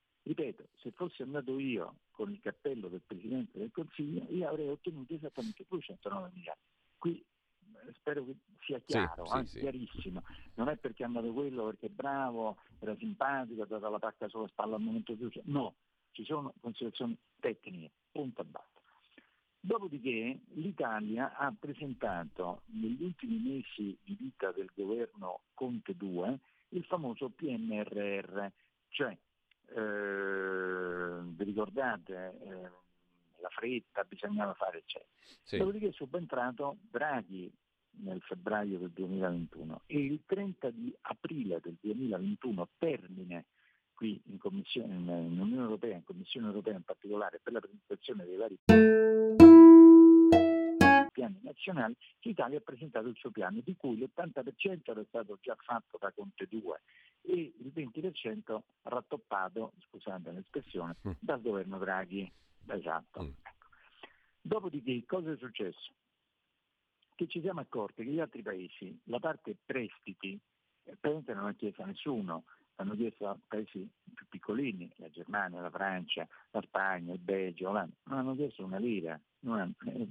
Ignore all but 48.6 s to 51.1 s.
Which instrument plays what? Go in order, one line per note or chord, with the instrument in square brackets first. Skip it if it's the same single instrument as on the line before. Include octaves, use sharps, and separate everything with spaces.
[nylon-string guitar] A3
E4
E5
C#4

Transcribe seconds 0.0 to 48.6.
Ripeto, se fossi andato io con il cappello del Presidente del Consiglio, io avrei ottenuto esattamente 209 miliardi qui eh, spero che sia chiaro, sì, sì, chiarissimo. Non è perché è andato quello, perché è bravo, era simpatico, ha dato la pacca sulla spalla al momento giusto. No, ci sono considerazioni tecniche, punto a basta. Dopodiché l'Italia ha presentato negli ultimi mesi di vita del governo Conte 2 il famoso PNRR, cioè eh, vi ricordate eh, la fretta, bisognava fare eccetera. Sì. Dopodiché è subentrato Draghi nel febbraio del 2021 e il 30 di aprile del 2021 termine qui in, in, Unione Europea, in Commissione Europea in particolare, per la presentazione dei vari